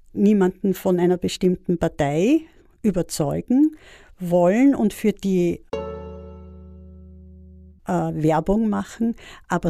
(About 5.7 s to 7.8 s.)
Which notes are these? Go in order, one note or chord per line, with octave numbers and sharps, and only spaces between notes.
D#2 F#3 A4 C#5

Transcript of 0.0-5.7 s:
niemanden von einer bestimmten Partei überzeugen wollen und für die